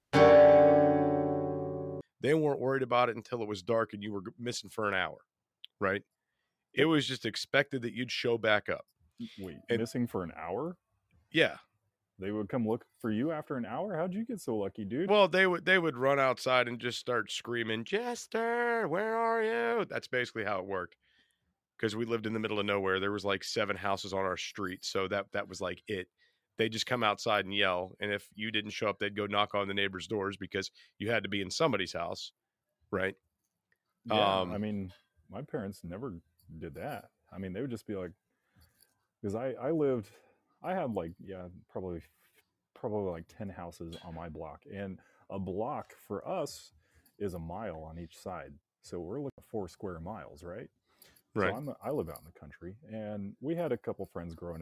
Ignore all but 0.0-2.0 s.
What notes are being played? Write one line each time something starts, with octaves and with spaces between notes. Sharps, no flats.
F#2 D3 F#3 G4 C#5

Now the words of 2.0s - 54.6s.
they weren't worried about it until it was dark and you were missing for an hour right? It was just expected that you'd show back up. Wait, and- missing for an hour? yeah They would come look for you after an hour? How'd you get so lucky, dude? Well, they would they would run outside and just start screaming, "Jester, where are you?" That's basically how it worked. Because we lived in the middle of nowhere, there was like seven houses on our street, so that that was like it. They just come outside and yell, and if you didn't show up, they'd go knock on the neighbors' doors because you had to be in somebody's house, right? yeah, um, I mean, my parents never did that. I mean, they would just be like, because I I lived, I had like yeah probably probably like ten houses on my block, and a block for us is a mile on each side, so we're looking at four square miles, right? Right. So I'm, I live out in the country, and we had a couple friends growing